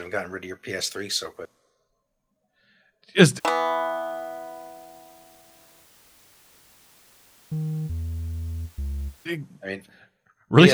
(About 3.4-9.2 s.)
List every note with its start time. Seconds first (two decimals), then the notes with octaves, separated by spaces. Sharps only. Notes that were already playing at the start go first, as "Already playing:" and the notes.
3.45 E3 B3
7.51 D#3
7.89 E2
8.78 C#2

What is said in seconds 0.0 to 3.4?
have gotten rid of your PS3 so quick. Just